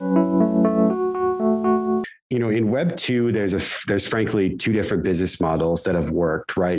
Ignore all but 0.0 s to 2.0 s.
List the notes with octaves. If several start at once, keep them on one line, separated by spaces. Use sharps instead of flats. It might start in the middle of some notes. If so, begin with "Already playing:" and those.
Already playing: F#3 C#4 B4
E4
A3
A3
F#4
F#4
A3
F#4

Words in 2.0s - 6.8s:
you know in web 2 there's a there's frankly two different business models that have worked right?